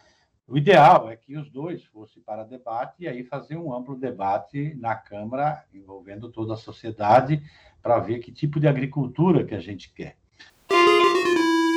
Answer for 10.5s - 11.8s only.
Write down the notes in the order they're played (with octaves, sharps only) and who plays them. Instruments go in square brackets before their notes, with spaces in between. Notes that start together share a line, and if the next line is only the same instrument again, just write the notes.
[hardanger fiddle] F4 [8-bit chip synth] G4
[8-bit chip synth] G#4
G4
F#4
F4
E4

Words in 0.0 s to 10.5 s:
O ideal é que os dois fossem para debate e aí fazer um amplo debate na Câmara, envolvendo toda a sociedade, para ver que tipo de agricultura que a gente quer.